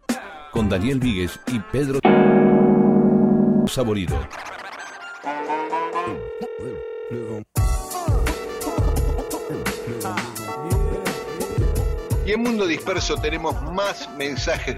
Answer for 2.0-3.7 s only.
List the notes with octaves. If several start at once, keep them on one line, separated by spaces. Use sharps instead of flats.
G2 D#3 G#3 A#3 C#4 F#4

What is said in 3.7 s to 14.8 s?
Saborido. Y en Mundo Disperso tenemos más mensajes